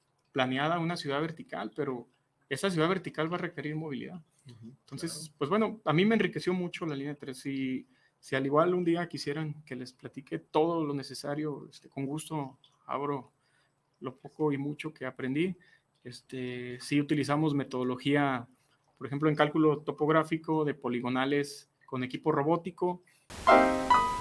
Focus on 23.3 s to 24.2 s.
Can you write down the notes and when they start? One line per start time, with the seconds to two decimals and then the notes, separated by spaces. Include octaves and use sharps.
23.47 C4 D#4 G4 E5 F5 C6
23.90 B5 D#6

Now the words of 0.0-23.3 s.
planeada una ciudad vertical, pero esa ciudad vertical va a requerir movilidad. Entonces, pues bueno, a mí me enriqueció mucho la línea 3. Si, si al igual un día quisieran que les platique todo lo necesario, este, con gusto abro lo poco y mucho que aprendí. Este, sí utilizamos metodología, por ejemplo, en cálculo topográfico de poligonales con equipo robótico